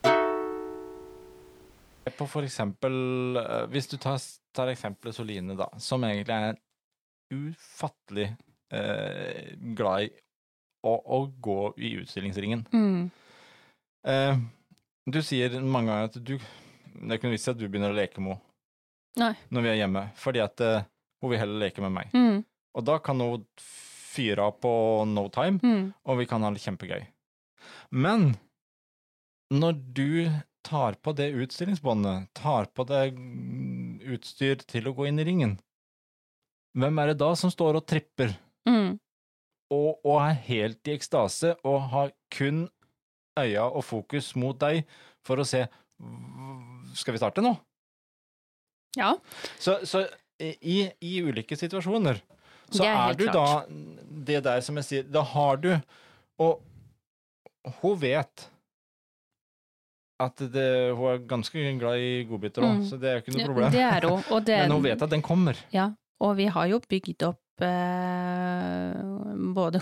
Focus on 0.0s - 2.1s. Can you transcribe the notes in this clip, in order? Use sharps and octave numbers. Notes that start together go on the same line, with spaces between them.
D#4 F4 F#4 A4 E5